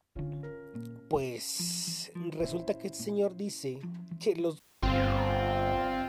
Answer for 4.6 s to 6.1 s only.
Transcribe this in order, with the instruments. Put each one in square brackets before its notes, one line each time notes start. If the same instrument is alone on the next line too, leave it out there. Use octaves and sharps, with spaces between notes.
[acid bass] G1 [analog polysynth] C4 F4